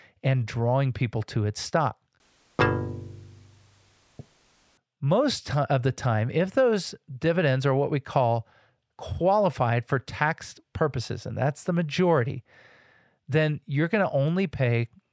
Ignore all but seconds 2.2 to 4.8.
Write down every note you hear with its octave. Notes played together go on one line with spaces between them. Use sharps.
G1 B2 A#3 A5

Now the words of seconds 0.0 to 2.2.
and drawing people to its stock.